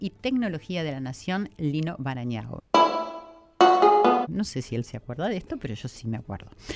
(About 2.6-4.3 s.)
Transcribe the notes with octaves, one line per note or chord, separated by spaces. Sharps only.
E4
F#4
G#4
B3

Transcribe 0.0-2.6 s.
y Tecnología de la Nación, Lino Barañago.